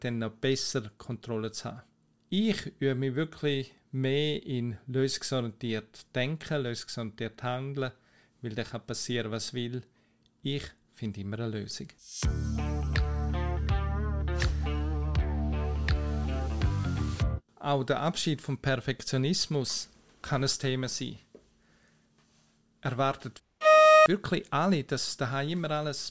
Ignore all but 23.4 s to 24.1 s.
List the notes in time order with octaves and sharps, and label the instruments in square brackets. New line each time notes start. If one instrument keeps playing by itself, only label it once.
[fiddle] D#5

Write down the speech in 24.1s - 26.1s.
wirklich alle, dass daheim immer alles